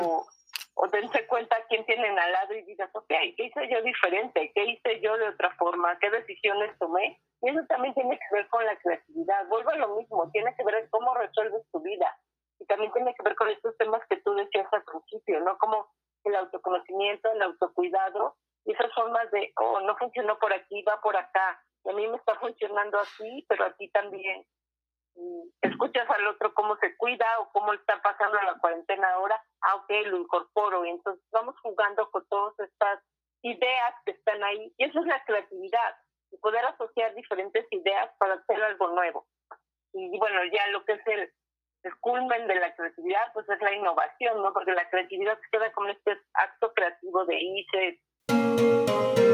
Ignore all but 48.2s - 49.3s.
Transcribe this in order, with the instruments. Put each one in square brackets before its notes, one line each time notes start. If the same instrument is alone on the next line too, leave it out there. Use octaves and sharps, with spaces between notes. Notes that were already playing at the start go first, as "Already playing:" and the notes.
[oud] A#3 C#4
A#3 C#4
G#3 C4
G3 A#3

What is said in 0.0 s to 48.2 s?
O, o dense cuenta quién tienen al lado y digas, ok, ¿qué hice yo diferente? ¿Qué hice yo de otra forma? ¿Qué decisiones tomé? Y eso también tiene que ver con la creatividad. Vuelvo a lo mismo, tiene que ver cómo resuelves tu vida. Y también tiene que ver con estos temas que tú decías al principio, ¿no? Como el autoconocimiento, el autocuidado, y esas formas de, oh, no funcionó por aquí, va por acá. Y a mí me está funcionando así, pero a ti también. Escuchas al otro cómo se cuida o cómo está pasando la cuarentena ahora, ah, ok, lo incorporo. Y entonces vamos jugando con todas estas ideas que están ahí. Y eso es la creatividad poder asociar diferentes ideas para hacer algo nuevo. Y bueno, ya lo que es el, culmen de la creatividad, pues es la innovación, ¿no? Porque la creatividad se queda como este acto creativo de hice